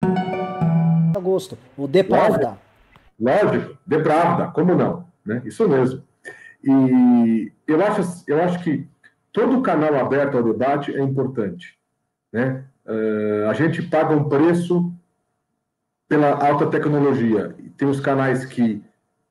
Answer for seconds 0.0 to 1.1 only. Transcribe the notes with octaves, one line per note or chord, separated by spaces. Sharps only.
F#3
F#5
D5
E3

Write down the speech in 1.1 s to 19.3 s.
agosto? O De Pravda. Lógico, De Pravda, como não? Né? Isso mesmo. E eu acho, eu acho que todo canal aberto ao debate é importante. Né? Uh, a gente paga um preço pela alta tecnologia. Tem os canais que